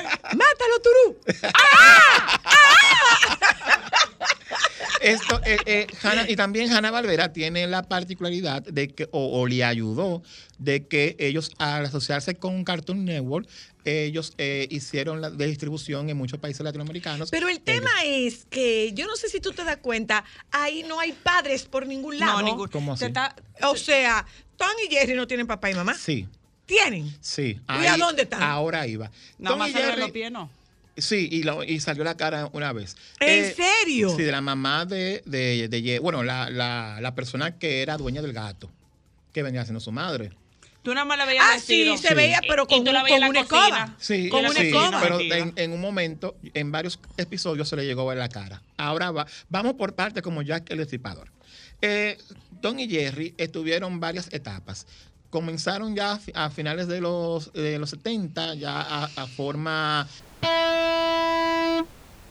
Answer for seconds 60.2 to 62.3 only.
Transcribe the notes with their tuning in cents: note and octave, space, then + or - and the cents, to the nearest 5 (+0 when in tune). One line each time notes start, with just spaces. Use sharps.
E4 +5